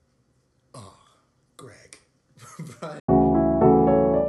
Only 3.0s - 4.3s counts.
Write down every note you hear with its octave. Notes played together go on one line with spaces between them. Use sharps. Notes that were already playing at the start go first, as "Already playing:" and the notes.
D2 C#3 E3 F#4
E4
D2 C#3 E3 F#4 A4
A4 C#5
D5